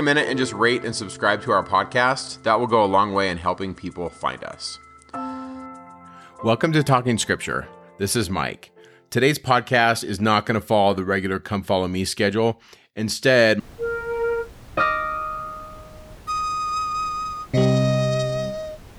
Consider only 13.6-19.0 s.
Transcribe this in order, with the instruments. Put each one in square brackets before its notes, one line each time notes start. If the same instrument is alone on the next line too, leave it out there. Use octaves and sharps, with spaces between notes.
[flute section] A#4
[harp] D#5 D6 F6 A#6
[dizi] D#6
[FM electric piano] C3 G3 [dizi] D#5